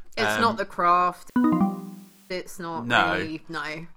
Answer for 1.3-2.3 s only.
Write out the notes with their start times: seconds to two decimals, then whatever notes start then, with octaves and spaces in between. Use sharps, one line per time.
1.36 B3
1.44 D#4
1.52 F3
1.61 G3